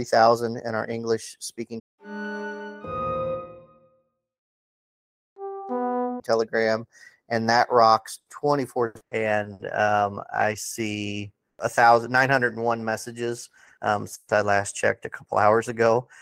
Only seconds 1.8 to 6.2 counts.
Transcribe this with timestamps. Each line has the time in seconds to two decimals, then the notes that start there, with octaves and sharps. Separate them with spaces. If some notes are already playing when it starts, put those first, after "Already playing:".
2.04 G#3 D4 F#6
2.84 A1 D#2 A#2 C5 D#6
5.39 G4
5.69 B3